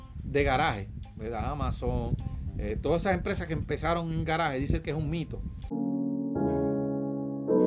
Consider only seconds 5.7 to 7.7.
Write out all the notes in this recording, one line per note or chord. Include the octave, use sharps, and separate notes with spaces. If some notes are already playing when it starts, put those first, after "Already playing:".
Already playing: D3 F#3 A#3 C#4
C#3 E3 G#3 C#4
F#3 B3 D#4 F#4 A4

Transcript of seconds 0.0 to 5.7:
de garaje, ¿verdad? Amazon, eh, todas esas empresas que empezaron en garaje dicen que es un mito.